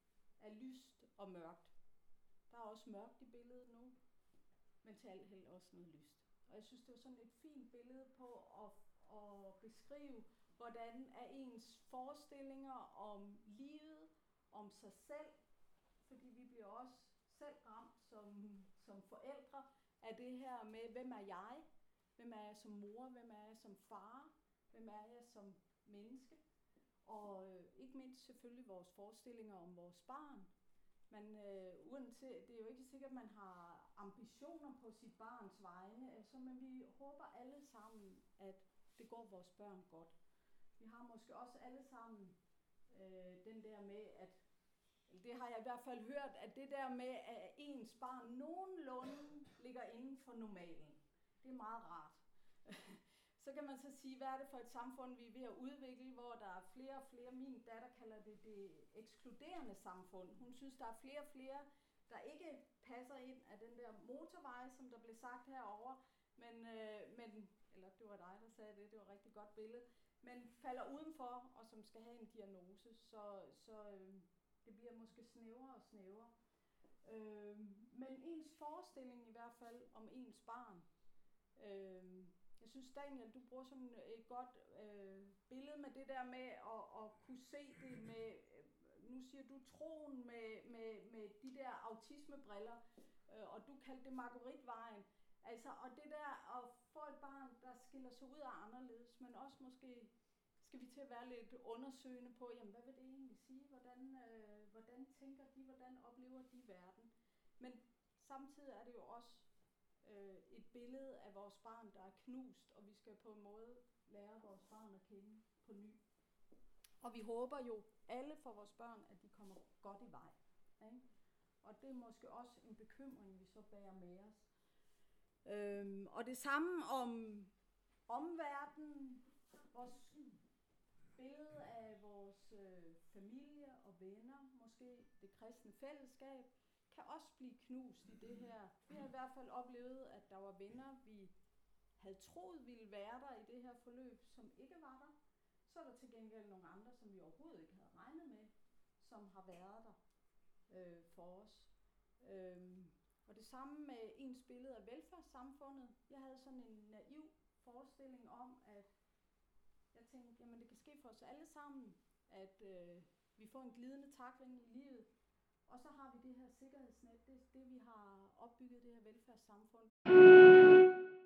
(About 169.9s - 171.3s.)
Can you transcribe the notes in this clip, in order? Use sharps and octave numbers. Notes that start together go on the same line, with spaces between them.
F#4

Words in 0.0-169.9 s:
af lyst og mørkt. Der er også mørkt i billedet nu, men til alt held også noget lyst. Og jeg synes, det var sådan et fint billede på at, at beskrive, hvordan er ens forestillinger om livet, om sig selv, fordi vi bliver også selv ramt som, som forældre af det her med, hvem er jeg? Hvem er jeg som mor? Hvem er jeg som far? Hvem er jeg som menneske? Og øh, ikke mindst selvfølgelig vores forestillinger om vores barn. Man, øh, uanset, det er jo ikke sikkert, at man har ambitioner på sit barns vegne, altså, men vi håber alle sammen, at det går vores børn godt. Vi har måske også alle sammen øh, den der med, at det har jeg i hvert fald hørt, at det der med, at ens barn nogenlunde ligger inden for normalen, det er meget rart. så kan man så sige, hvad er det for et samfund, vi er ved at udvikle, hvor der er flere og flere, min datter kalder det det ekskluderende samfund. Hun synes, der er flere og flere, der ikke passer ind af den der motorvej, som der blev sagt herover, men, øh, men eller det var dig, der sagde det, det var et rigtig godt billede, men falder udenfor, og som skal have en diagnose, så, så øh, det bliver måske snævere og snævere. Øh, men ens forestilling i hvert fald om ens barn. Øh, jeg synes, Daniel, du bruger sådan et godt øh, billede med det der med at, at kunne se det med, øh, nu siger du troen med, med, med de der autismebriller, øh, og du kaldte det Marguerite-vejen. Altså, og det der at få et barn, der skiller sig ud af anderledes, men også måske skal vi til at være lidt undersøgende på, jamen hvad vil det egentlig sige? Hvordan, øh, hvordan tænker de? Hvordan oplever de verden? Men samtidig er det jo også øh, et billede af vores barn, der er knust, og vi skal på en måde lære vores barn at kende på ny. Og vi håber jo alle for vores børn, at de kommer godt i vej. Ikke? Og det er måske også en bekymring, vi så bærer med os. Øhm, og det samme om omverdenen, vores billede af vores øh, familie og venner, måske det kristne fællesskab, kan også blive knust i det her. Vi har i hvert fald oplevet, at der var venner, vi havde troet ville være der i det her forløb, som ikke var der. Så er der til gengæld nogle andre, som vi overhovedet ikke havde regnet med, som har været der øh, for os. Øhm, og det samme med ens billede af velfærdssamfundet. Jeg havde sådan en naiv forestilling om, at jeg tænkte, jamen det kan ske for os alle sammen, at øh, vi får en glidende takling i livet. Og så har vi det her sikkerhedsnet, det, det vi har opbygget det her velfærdssamfund,